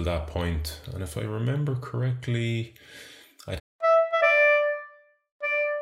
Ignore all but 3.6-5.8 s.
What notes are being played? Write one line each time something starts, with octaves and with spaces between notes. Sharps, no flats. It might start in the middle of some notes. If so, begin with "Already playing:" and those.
E5
E5
D5
D5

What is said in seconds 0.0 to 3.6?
that point, and if I remember correctly, I'd